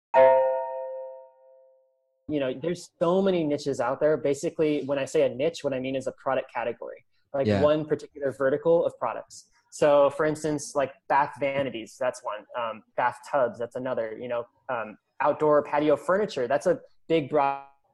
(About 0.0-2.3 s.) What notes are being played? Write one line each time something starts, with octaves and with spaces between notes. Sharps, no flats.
C5 E5 G5 A#5